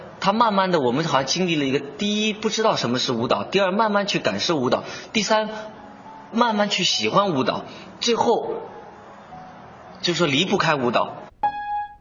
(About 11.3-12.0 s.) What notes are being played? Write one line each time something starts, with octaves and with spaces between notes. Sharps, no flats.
G#5